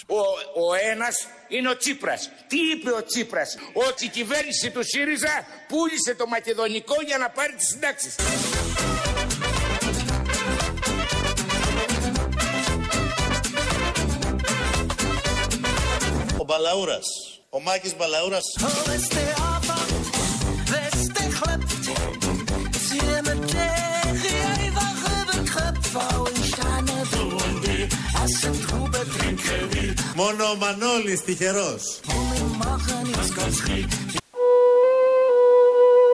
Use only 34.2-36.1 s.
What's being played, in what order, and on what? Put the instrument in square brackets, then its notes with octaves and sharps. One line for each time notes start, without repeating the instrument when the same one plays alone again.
[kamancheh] B4
C5
B4
B4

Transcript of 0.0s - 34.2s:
Ο, ο ένας είναι ο Τσίπρας. Τι είπε ο Τσίπρας, Ότι η κυβέρνηση του ΣΥΡΙΖΑ πούλησε το μακεδονικό για να πάρει τις συντάξεις. Μπαλαούρας. Ο Μάκης Μπαλαούρας. Μόνο ο Μανώλης τυχερός.